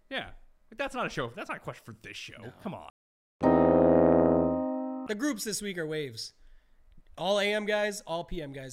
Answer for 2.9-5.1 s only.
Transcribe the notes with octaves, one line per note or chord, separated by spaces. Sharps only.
E2 C4 D#4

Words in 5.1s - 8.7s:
The groups this week are waves. All AM guys, all PM guys.